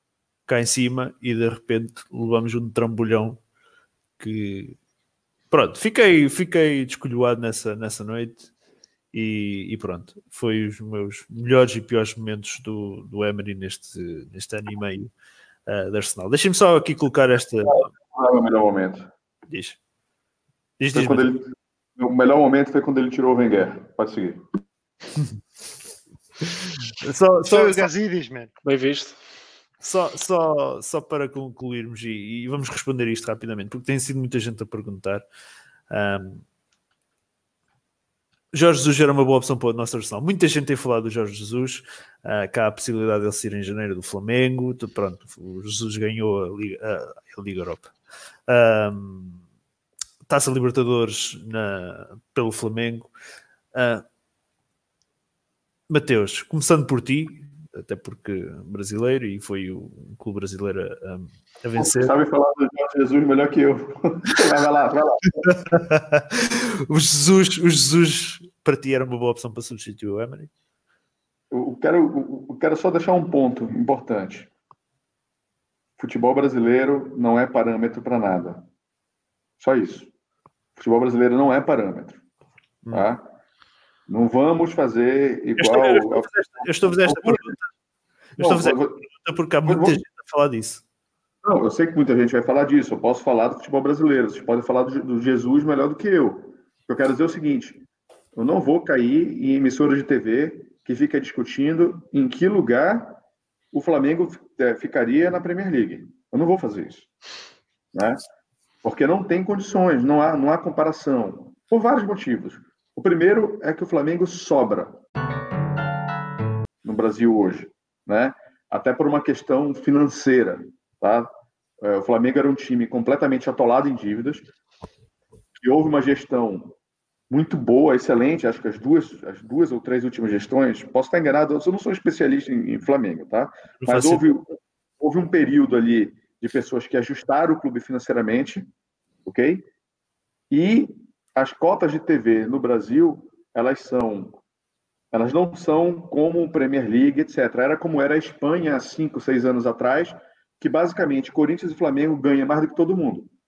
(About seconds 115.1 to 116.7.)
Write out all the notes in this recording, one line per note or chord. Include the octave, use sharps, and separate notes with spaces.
D2 C3 B3 A4 C#6 F#6
C#5 D5 A#6 C#7 D7
F#1 D3
F5 G5 A5 A#5 F6 F#6
B5 E6 F#6 G#6 A#6
A2 A3 C#4